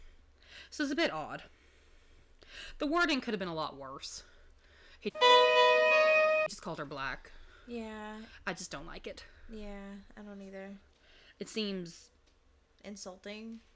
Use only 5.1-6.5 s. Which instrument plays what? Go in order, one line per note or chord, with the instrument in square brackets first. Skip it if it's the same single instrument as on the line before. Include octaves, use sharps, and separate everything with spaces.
[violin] B4 [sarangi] D#5
[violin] B4
C#5